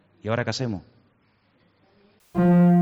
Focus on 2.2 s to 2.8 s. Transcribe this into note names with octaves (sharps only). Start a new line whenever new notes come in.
F3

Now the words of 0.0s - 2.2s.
¿Y ahora qué hacemos?